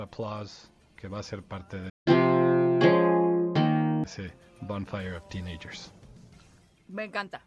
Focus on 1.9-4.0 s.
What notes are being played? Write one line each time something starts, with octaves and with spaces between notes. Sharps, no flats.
C3 F3 C4 F4
F3 G#3 C#4 G#4
D#3 A#3 D#4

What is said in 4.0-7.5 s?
ese Bonfire of Teenagers. Me encanta,